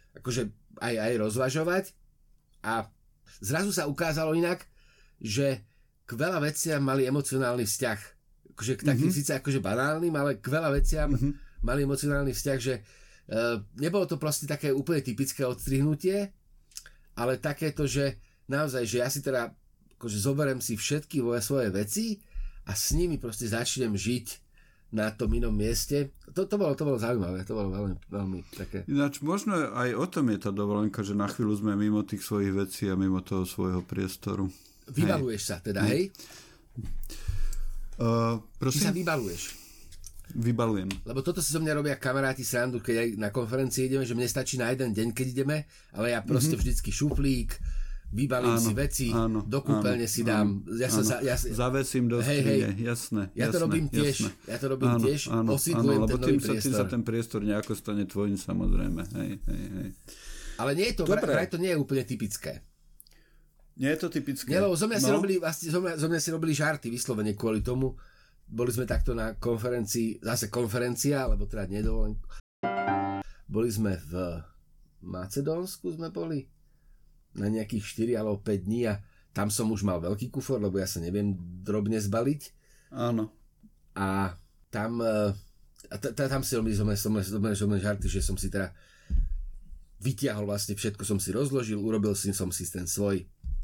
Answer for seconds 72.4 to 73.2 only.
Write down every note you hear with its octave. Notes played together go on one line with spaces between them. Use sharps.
G3 F5
F5
G2 G5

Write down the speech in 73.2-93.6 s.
boli sme v Macedónsku sme boli na nejakých 4 alebo 5 dní a tam som už mal veľký kufor, lebo ja sa neviem drobne zbaliť. Áno. A tam, e, a t- t- tam si robili som, žarty, že som si teda vytiahol vlastne všetko som si rozložil, urobil si som si ten svoj,